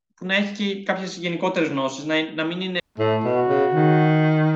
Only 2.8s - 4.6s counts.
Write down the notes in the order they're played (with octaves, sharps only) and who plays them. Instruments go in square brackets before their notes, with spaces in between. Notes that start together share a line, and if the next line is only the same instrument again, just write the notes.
[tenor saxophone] A2 [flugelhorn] A3
[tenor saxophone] B2
[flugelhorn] F#4
[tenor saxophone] C#3
D#3